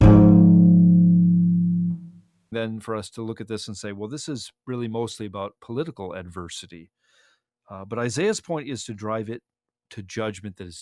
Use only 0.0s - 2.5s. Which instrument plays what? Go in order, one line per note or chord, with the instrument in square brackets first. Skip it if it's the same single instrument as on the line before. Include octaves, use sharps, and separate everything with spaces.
[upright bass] G#2 F3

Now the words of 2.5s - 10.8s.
then for us to look at this and say, well, this is really mostly about political adversity. Uh, but Isaiah's point is to drive it to judgment that is